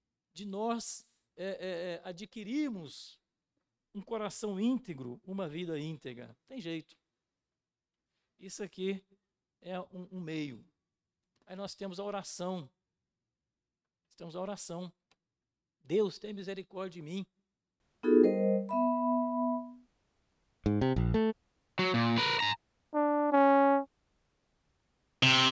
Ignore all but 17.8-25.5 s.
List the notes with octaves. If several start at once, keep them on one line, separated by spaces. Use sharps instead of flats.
B3 D#4 F4 F#4 G#4 A4
G3 A#4 C5 D#5
B3 E5 B5
G#2
C3
A#1
A3
F#3
A#2
A#4 B4
G#5 A#5
D4
C#4
C3